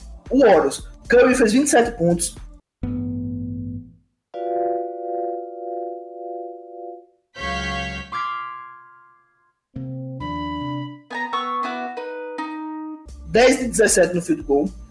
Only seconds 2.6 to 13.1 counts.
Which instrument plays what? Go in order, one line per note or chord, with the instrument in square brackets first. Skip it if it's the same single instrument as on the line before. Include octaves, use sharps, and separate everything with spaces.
[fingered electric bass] A1 G2 B3
[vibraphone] F4 F#4 B4 D5 F5
[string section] C#2 F#3 C#5 F5 G6 B6
[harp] C6 D6 F6 G#6 B6 C7
[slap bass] C3 A#3 [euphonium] C4
[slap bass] D#2 F3 [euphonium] D4 [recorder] B5
[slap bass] C3
[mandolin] B3 G#5 A#5
B3 F#5 C#6 E6
B3 E4 F#4 D6
D#4 B4
D#4